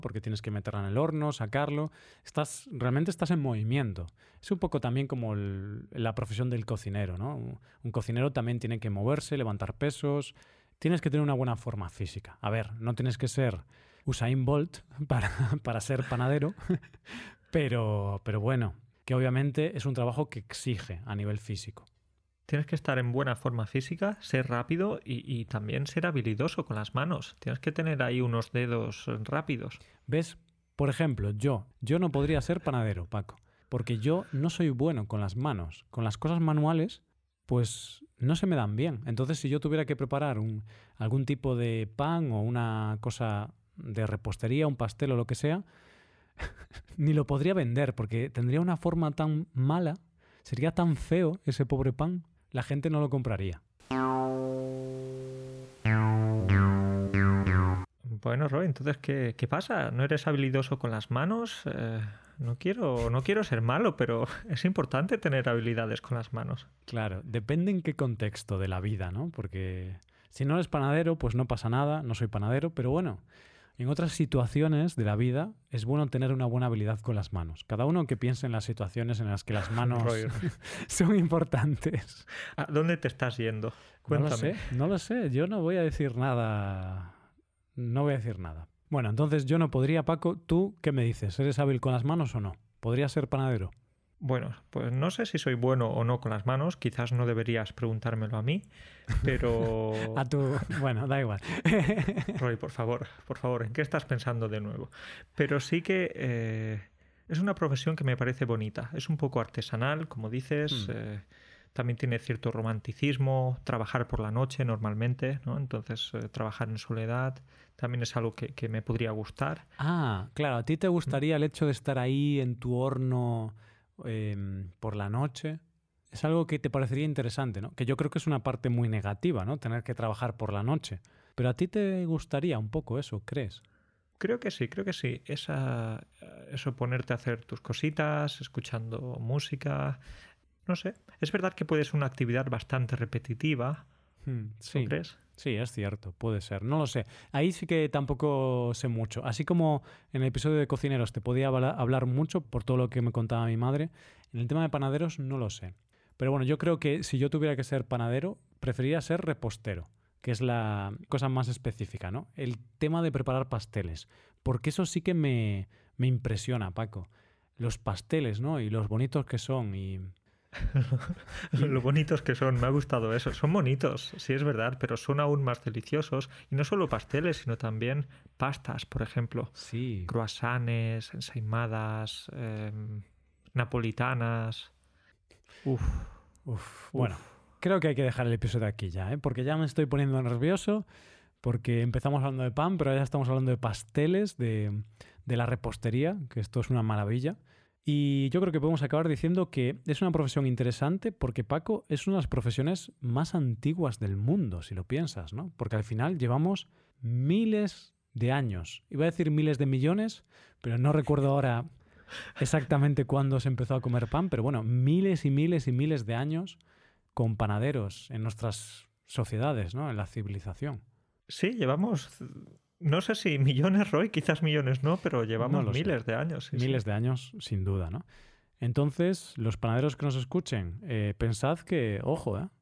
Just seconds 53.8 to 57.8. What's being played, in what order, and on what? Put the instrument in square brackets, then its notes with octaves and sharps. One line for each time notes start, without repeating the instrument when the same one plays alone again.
[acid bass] C3
A2
F#2
G2
G2
F#2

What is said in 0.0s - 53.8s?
Porque tienes que meterla en el horno, sacarlo. Estás, realmente estás en movimiento. Es un poco también como la profesión del cocinero, ¿no? Un cocinero también tiene que moverse, levantar pesos. Tienes que tener una buena forma física. A ver, no tienes que ser Usain Bolt para, para ser panadero, pero, pero bueno, que obviamente es un trabajo que exige a nivel físico. Tienes que estar en buena forma física, ser rápido y, también ser habilidoso con las manos. Tienes que tener ahí unos dedos rápidos. ¿Ves? Por ejemplo, yo, yo no podría ser panadero, Paco, porque yo no soy bueno con las manos. Con las cosas manuales, pues no se me dan bien. Entonces, si yo tuviera que preparar un, algún tipo de pan o una cosa de repostería, un pastel o lo que sea, ni lo podría vender porque tendría una forma tan mala, sería tan feo ese pobre pan la gente no lo compraría.